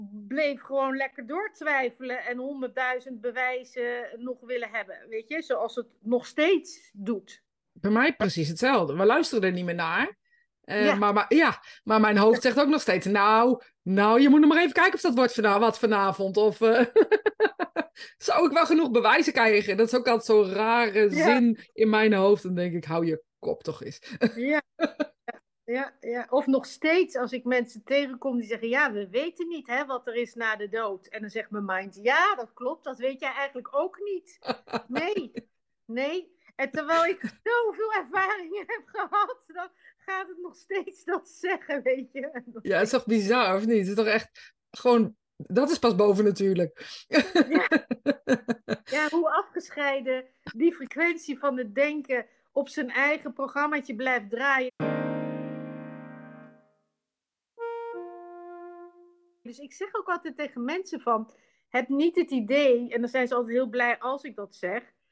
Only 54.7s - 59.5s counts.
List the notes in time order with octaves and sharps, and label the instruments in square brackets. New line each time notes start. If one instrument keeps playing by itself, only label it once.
[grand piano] D#3 G#3 A#3 C4 D4 D#4
[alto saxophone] A#4
F4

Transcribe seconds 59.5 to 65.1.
Dus ik zeg ook altijd tegen mensen van, heb niet het idee, en dan zijn ze altijd heel blij als ik dat zeg,